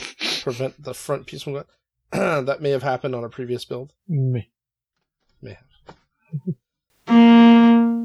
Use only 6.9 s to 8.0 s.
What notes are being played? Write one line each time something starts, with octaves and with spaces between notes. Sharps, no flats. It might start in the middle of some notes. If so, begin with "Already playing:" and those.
A#3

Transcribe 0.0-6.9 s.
prevent the front piece from going. that may have happened on a previous build. Me. May have.